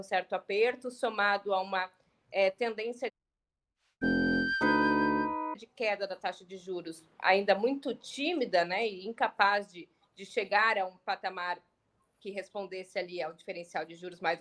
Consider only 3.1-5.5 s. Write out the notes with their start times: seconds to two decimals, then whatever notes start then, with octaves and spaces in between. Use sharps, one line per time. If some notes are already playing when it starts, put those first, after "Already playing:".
4.02 F1 G6
4.61 D2 D#4 B4